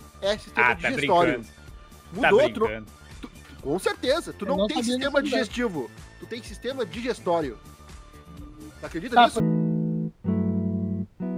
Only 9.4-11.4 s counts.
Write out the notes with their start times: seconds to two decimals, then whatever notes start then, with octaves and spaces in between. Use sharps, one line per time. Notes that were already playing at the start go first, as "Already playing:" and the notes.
Already playing: E3 A3 D#4 F#4 B4
10.24 G2 F#3 A3 E4
11.20 F#3 B3 E4